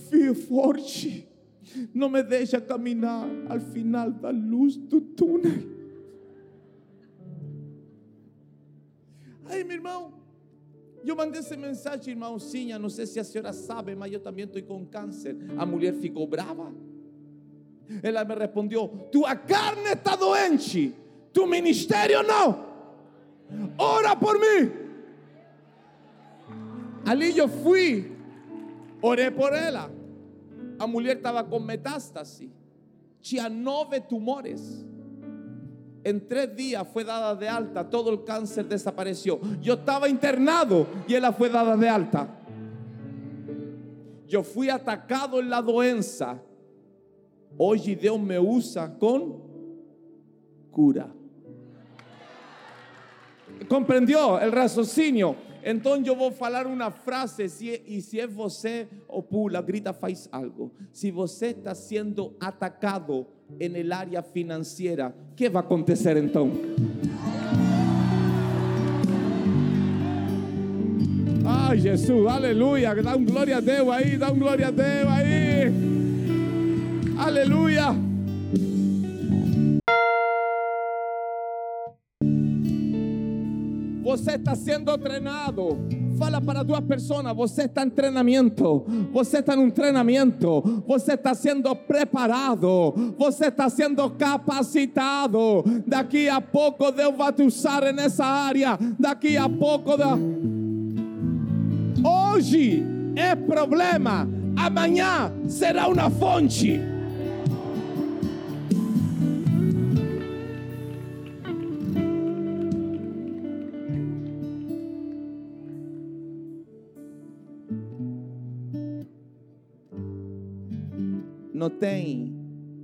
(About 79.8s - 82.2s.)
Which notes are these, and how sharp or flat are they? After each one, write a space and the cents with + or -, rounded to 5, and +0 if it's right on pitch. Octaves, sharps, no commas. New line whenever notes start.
A#4 +0 F5 -15 A#5 +0